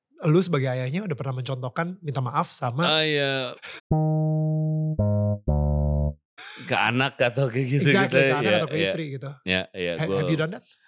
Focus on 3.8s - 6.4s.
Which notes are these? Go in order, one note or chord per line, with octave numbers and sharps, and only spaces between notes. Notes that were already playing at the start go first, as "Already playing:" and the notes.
D#3
G#2
D2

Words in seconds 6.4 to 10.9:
ke anak atau kayak gitu exactly, gitu. ke anak ya, atau ke ya, istri gitu. Ya, ya, Ha- gua, Have you done that?